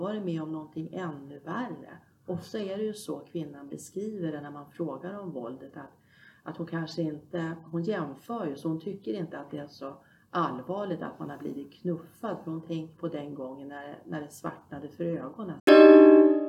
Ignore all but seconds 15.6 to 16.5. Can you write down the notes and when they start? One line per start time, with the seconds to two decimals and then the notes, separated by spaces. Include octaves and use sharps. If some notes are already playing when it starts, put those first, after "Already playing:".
15.67 D4 D#4 F#4 G4 D5 D#5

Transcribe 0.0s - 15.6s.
varit med om någonting ännu värre. Ofta är det ju så kvinnan beskriver det när man frågar om våldet att, att hon kanske inte, hon jämför ju så hon tycker inte att det är så allvarligt att man har blivit knuffad för hon tänker på den gången när, när det svartnade för ögonen.